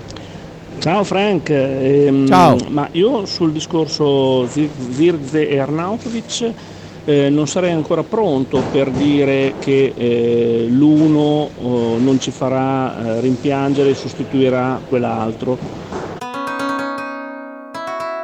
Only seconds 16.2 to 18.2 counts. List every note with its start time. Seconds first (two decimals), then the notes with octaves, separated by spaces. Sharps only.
16.21 B3
16.34 C#4
16.47 D#4
16.59 C#4
16.69 D#4
16.79 C#4
16.98 D#4
17.74 E4
17.87 F#4
18.00 E4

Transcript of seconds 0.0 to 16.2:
Ciao Frank, ehm, Ciao. ma io sul discorso Zir- Zirze e Arnautovic eh, non sarei ancora pronto per dire che eh, l'uno oh, non ci farà eh, rimpiangere e sostituirà quell'altro,